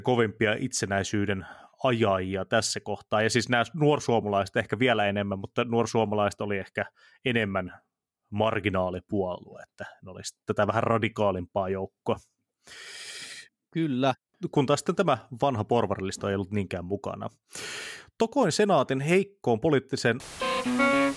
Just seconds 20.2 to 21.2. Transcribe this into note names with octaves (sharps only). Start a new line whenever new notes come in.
B3 C5
B2
C#4
C#3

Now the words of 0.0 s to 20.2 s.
kovimpia itsenäisyyden ajajia tässä kohtaa. Ja siis nämä nuorsuomalaiset ehkä vielä enemmän, mutta nuorsuomalaiset oli ehkä enemmän marginaalipuolue, että ne olisi tätä vähän radikaalimpaa joukkoa. Kyllä. Kun taas sitten tämä vanha porvarillista ei ollut niinkään mukana. Tokoin senaatin heikkoon poliittiseen